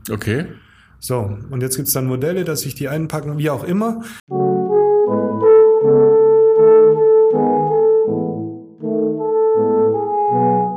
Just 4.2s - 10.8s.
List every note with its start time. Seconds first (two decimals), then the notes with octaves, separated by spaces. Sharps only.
4.30 C#3 F#3 A3 F#4
4.69 G#4
5.05 A2 G#3 B3 B4
5.43 A4
5.81 C#3 G#3 B3 A4
6.56 D#3 A3 A4
6.93 A4
7.31 D#3 G#3 B3 G#4
7.69 A4
8.06 A2 E3 G#3 B3
8.82 D#3 A3
9.18 A4
9.56 A2 G#3 B3
9.94 G#4
10.31 B2 F#3 B3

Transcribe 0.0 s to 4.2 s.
Okay. So, und jetzt gibt's dann Modelle, dass ich die einpacken, wie auch immer.